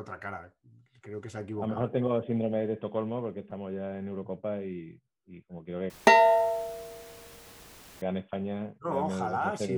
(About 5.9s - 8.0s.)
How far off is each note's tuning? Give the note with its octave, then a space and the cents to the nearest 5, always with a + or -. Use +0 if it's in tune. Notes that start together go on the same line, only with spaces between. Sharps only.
A#4 +0 E5 +25 A5 +45